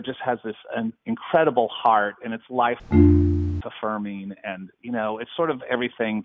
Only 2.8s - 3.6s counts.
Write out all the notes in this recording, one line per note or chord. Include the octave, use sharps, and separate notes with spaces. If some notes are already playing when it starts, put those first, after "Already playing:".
F2 D3 A3 D4 F4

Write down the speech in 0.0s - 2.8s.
just has this an incredible heart and it's life